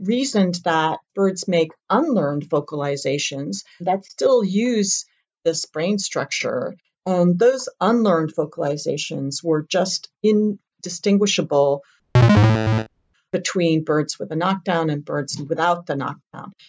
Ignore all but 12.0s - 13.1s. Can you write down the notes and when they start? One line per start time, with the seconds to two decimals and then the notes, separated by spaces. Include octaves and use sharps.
12.15 B2
12.22 A#2
12.29 G#3
12.37 G#2
12.44 A2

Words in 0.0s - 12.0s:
reasoned that birds make unlearned vocalizations that still use this brain structure. And those unlearned vocalizations were just indistinguishable